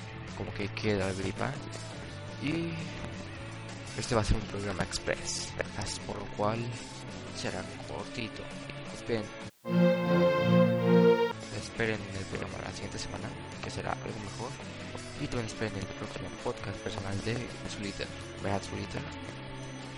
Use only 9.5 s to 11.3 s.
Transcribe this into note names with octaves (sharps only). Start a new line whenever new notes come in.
A#2 F3 C5
F2 D3 F3 C5
A#2 F3
A#2 F3 A#4